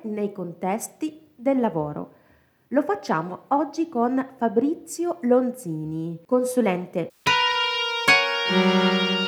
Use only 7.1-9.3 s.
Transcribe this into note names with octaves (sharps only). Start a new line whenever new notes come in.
A#4 B4 A#5
C#5 F#5 G#5
F#3 G3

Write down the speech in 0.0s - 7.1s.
nei contesti del lavoro. Lo facciamo oggi con Fabrizio Lonzini, consulente